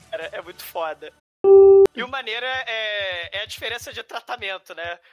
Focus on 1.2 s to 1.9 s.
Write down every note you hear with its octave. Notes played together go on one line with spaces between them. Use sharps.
G4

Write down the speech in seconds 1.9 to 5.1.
E o maneiro é, é- é a diferença de tratamento, né?